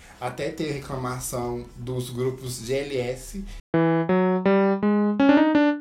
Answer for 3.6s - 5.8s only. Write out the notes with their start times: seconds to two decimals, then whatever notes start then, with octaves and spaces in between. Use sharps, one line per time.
3.74 E3
4.09 F#3
4.45 G3
4.83 G#3
5.20 C#4
5.29 D4
5.37 D#4
5.55 D4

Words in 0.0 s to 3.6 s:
Até ter reclamação dos grupos GLS,